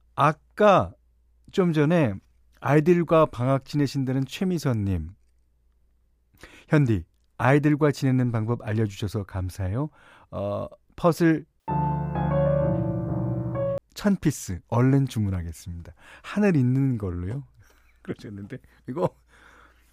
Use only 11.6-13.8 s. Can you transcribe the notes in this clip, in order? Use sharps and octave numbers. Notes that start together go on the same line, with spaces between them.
D2 D3 F3 A5
D2 D3 F3 G#5
C#5
D5
B1 A2 F3
B1 A2 F3
F3 C#5